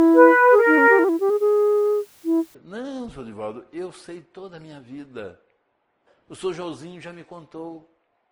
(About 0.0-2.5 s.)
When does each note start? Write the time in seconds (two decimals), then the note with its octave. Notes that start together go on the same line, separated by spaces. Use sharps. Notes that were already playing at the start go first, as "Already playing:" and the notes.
Already playing: E4
0.14 B4
0.51 G#4
0.57 A#4
0.67 D#4
0.78 C#4
0.89 G4
0.99 E4
1.04 G4
1.09 E4
1.20 G4
1.30 G#4
1.40 G#4
2.25 E4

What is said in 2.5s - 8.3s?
Não, seu Divaldo, eu sei toda a minha vida. O senhor Joãozinho já me contou.